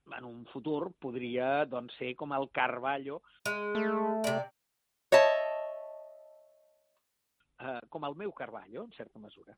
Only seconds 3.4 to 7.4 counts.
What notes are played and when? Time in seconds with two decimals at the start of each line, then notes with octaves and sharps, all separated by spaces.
3.46 G#3
3.75 A3
4.24 C3 D5
5.12 C#5 D#5 E5 A5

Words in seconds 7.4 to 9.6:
eh, com el meu Carballo, en certa mesura.